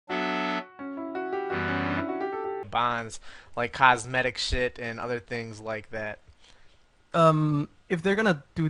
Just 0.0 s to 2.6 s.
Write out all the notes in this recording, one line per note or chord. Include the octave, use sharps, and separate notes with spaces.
F#3 B3 D4 F#4 A4 E5
C#4
E4
F#4
G4
F#2 E3 G3 B3 F#4
C#4
D4
E4
F#4
G4
A4
G4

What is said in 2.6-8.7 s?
bonds, like cosmetic shit and other things like that? Um, if they're gonna do